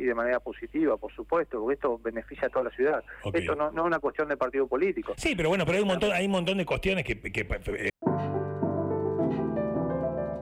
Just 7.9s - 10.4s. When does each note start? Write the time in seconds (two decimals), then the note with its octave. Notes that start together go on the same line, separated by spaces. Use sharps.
8.02 E4
8.06 G2 D3 G4
8.34 G4
8.62 G2 D3 E4
8.77 E4
8.90 A4
9.05 G4
9.19 D2 C3 E3 E4
9.37 G4
9.56 D5
9.74 D2 C3 E3 D5
9.90 C5
10.03 E5
10.17 D5